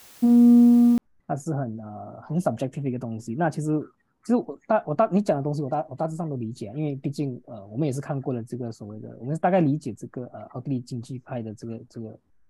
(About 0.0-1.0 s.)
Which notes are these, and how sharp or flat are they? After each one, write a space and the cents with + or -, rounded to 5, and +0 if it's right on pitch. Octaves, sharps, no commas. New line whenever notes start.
A#3 +45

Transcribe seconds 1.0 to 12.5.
它是很呃很 subjective 的一个东西。那其实其实我大我大你讲的东西我大我大致上都理解，因为毕竟呃我们也是看过了这个所谓的，我们大概理解这个呃奥地利经济派的这个这个